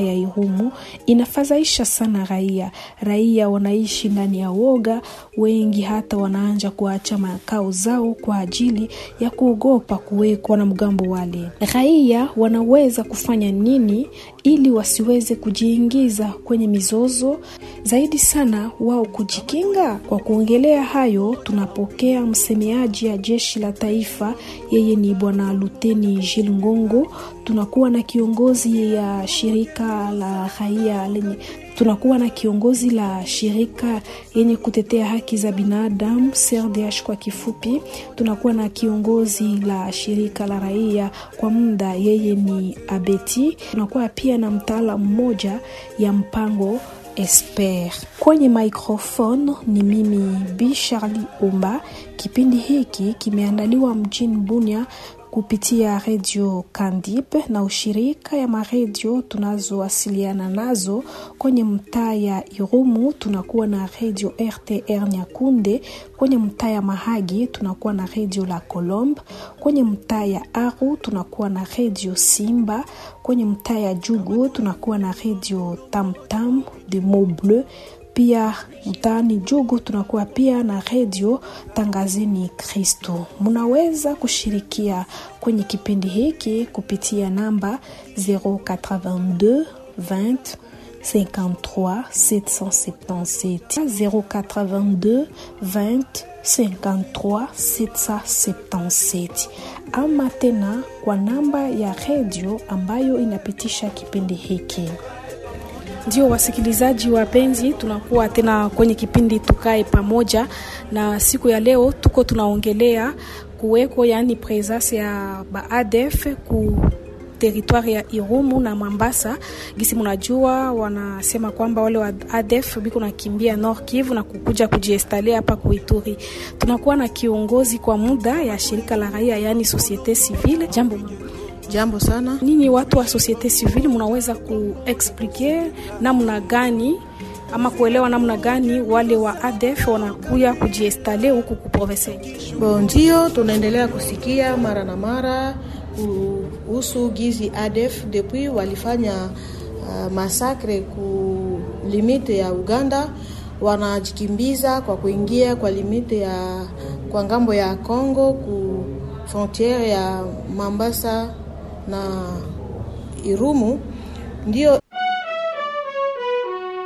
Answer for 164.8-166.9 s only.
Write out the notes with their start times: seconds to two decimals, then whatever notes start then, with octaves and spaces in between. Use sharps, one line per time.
164.93 F#5
165.25 E5
165.55 D5
165.86 C#5
166.18 B4
166.48 F#4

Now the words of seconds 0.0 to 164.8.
ya Irumu inafadhaisha sana raia. Raia wanaishi ndani ya woga, wengi hata wanaanja kuacha makao zao kwa ajili ya kuogopa kuweko wanamgambo wale. Raia wanaweza kufanya nini ili wasiweze kujiingiza kwenye mizozo zaidi sana wao kujikinga? Kwa kuongelea hayo, tunapokea msemaji ya jeshi la taifa, yeye ni bwana Luteni Jil Ngongo. Tunakuwa na kiongozi ya shirika la raia lenye tunakuwa na kiongozi la shirika yenye kutetea haki za binadamu CRDH kwa kifupi. Tunakuwa na kiongozi la shirika la raia kwa muda, yeye ni Abeti. Tunakuwa pia na mtaalamu mmoja ya mpango Esper. Kwenye microphone ni mimi Bi Charlie Umba. Kipindi hiki kimeandaliwa mjini Bunia kupitia redio Kandip na ushirika ya maredio tunazowasiliana nazo kwenye mtaa ya Irumu. Tunakuwa na redio RTR Nyakunde, kwenye mtaa ya Mahagi tunakuwa na redio La Colombe, kwenye mtaa ya Aru tunakuwa na redio Simba, kwenye mtaa ya Jugu tunakuwa na redio Tamtam de Mont Bleu pia mtaani Jugu tunakuwa pia na redio tangazini Kristo. Munaweza kushirikia kwenye kipindi hiki kupitia namba 082 20 53 777 082 20 53 777 ama tena kwa namba ya redio ambayo inapitisha kipindi hiki. Ndio wasikilizaji wapenzi, tunakuwa tena kwenye kipindi Tukae Pamoja, na siku ya leo tuko tunaongelea kuweko, yaani presence ya baadef ku teritwari ya Irumu na Mambasa. Gisi munajua wanasema kwamba wale wa ADF biko nakimbia Nord Kivu na kukuja kujiestalia hapa kuituri. Tunakuwa na kiongozi kwa muda ya shirika la raia, yaani societe civile. Jambo Jambo sana. Nini watu wa societe civile mnaweza kuexplike namna gani ama kuelewa namna gani wale wa ADF wanakuya kujiestale huku kuprovese? Bo, ndio tunaendelea kusikia mara na mara kuhusu gizi ADF depuis walifanya uh, masakre ku limite ya Uganda wanajikimbiza kwa kuingia kwa limite ya kwa ng'ambo ya Congo ku frontiere ya Mambasa na Irumu ndio